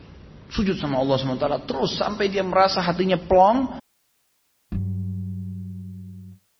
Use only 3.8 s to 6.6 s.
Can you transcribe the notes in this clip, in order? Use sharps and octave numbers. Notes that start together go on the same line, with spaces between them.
G2 F#3